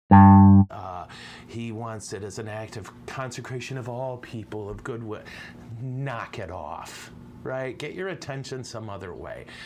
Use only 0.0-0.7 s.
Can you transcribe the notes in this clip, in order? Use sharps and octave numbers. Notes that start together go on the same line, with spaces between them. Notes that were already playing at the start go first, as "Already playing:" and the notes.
G2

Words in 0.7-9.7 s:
Uh, he wants it as an act of consecration of all people, of goodwill. Knock it off right? Get your attention some other way.